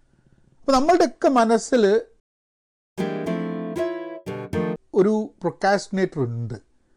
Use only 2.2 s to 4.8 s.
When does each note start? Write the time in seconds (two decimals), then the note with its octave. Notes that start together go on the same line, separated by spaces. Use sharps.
2.98 E3 G3 G#3 A#3 D4 G4
3.26 F3 A3 C4 D4 E4
3.76 E4 F4 B4 C#5 D#5 E5
4.26 B2 D3 G3
4.53 D#3 F3 A3 D4